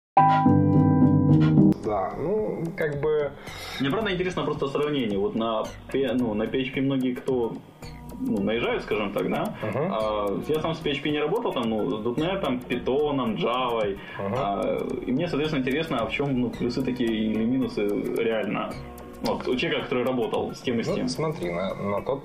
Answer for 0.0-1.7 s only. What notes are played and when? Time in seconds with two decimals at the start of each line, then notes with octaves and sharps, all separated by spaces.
0.17 G#1 G5 B5
0.45 G2 D3
0.73 G#1
1.01 G2 D3
1.29 D#2
1.57 D#3 G3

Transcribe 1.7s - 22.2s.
да. Ну, как бы... Мне правда интересно просто сравнение. Вот на, ну, на PHP многие кто ну, наезжают, скажем так, да? Мгм. А, я сам с PHP не работал, там, ну, с .NET, Python, Java. А, и мне, соответственно, интересно, а в чем ну, плюсы такие или минусы реально? Вот, у человека, который работал с тем и с тем. Ну, смотри, на, на тот